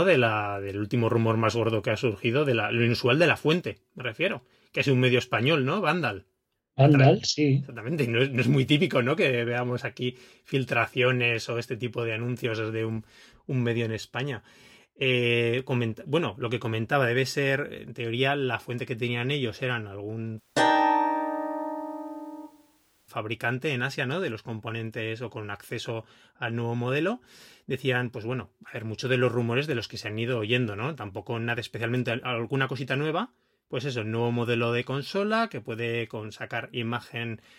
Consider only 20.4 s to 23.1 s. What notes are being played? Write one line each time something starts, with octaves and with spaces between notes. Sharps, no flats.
D4 D#4 A#4 G5 A5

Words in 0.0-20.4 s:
De la, del último rumor más gordo que ha surgido, de la, lo inusual de la fuente, me refiero. Que es un medio español, ¿no? Vandal. Vandal, sí. Exactamente. No es, no es muy típico, ¿no? Que veamos aquí filtraciones o este tipo de anuncios desde un, un medio en España. Eh, bueno, lo que comentaba debe ser, en teoría, la fuente que tenían ellos eran algún